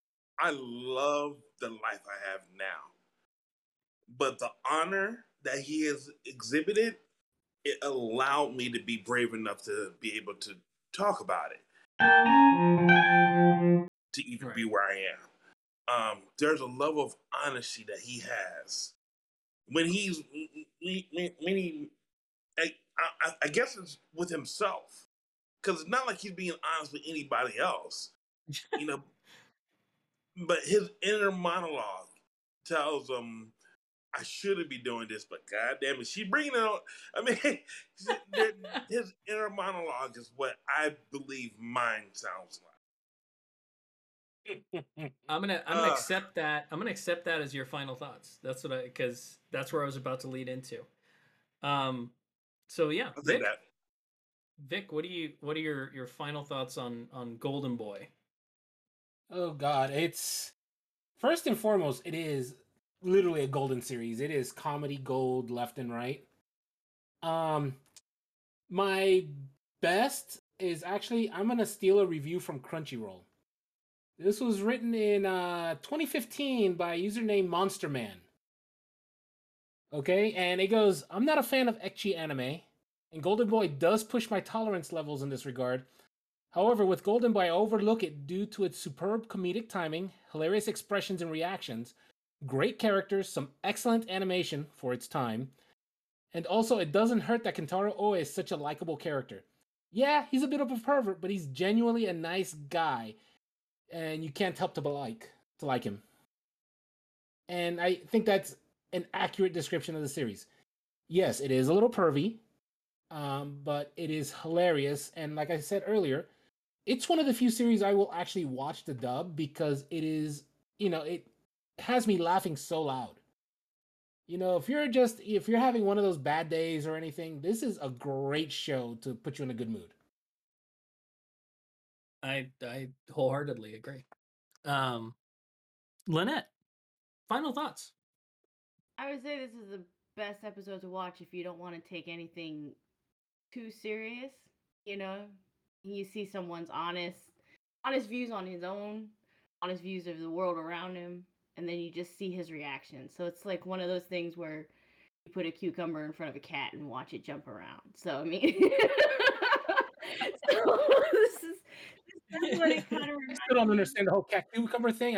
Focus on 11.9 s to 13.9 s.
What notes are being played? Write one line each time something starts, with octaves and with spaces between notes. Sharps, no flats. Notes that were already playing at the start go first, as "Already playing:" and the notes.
A#3 G5 A5
C#4 G#5 A#5
F3
F3
G5
G#5
F3 G5 A5
F3
F3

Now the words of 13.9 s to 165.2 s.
to even be where I am. Um, there's a level of honesty that he has when he's when he, I, I, I guess it's with himself because it's not like he's being honest with anybody else, you know. but his inner monologue tells him, "I shouldn't be doing this, but God damn it, she bringing it on." I mean, his inner monologue is what I believe mine sounds like. I'm gonna I'm gonna Ugh. accept that. I'm gonna accept that as your final thoughts. That's what I because that's where I was about to lead into. Um, so yeah, I think Vic, that. Vic, what do you what are your your final thoughts on on Golden Boy? Oh God, it's first and foremost, it is literally a golden series. It is comedy gold left and right. Um, my best is actually I'm gonna steal a review from Crunchyroll. This was written in uh 2015 by a username Monster Man. Okay, and it goes, I'm not a fan of ecchi anime, and Golden Boy does push my tolerance levels in this regard. However, with Golden Boy, I overlook it due to its superb comedic timing, hilarious expressions and reactions, great characters, some excellent animation for its time, and also it doesn't hurt that Kintaro Oe is such a likable character. Yeah, he's a bit of a pervert, but he's genuinely a nice guy, and you can't help to like to like him. And I think that's an accurate description of the series. Yes, it is a little pervy, um, but it is hilarious. And like I said earlier, it's one of the few series I will actually watch the dub because it is, you know, it has me laughing so loud. You know, if you're just if you're having one of those bad days or anything, this is a great show to put you in a good mood. I I wholeheartedly agree. Um, Lynette, final thoughts. I would say this is the best episode to watch if you don't want to take anything too serious. You know, you see someone's honest, honest views on his own, honest views of the world around him, and then you just see his reaction. So it's like one of those things where you put a cucumber in front of a cat and watch it jump around. So I mean, so that's what it kind of I still don't understand the whole cat cucumber thing.